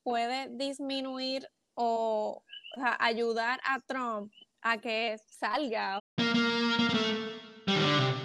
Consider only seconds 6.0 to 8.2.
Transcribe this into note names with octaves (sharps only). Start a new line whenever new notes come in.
A#3
A#3
A#3
A#3
A3
G3
D#3
D3
C3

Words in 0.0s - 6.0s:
puede disminuir o, o sea, ayudar a Trump a que salga,